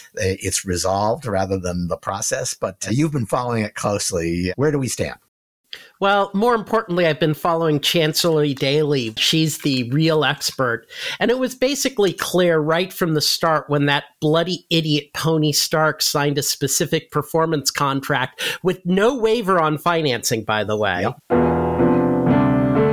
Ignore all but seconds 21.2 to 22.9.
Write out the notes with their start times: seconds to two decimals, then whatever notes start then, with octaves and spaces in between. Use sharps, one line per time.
21.30 E1 E2 B2 B3 F4
21.78 C3 F3 B3 D4
22.26 D2 C3 G3 D4
22.75 D3 A3 D4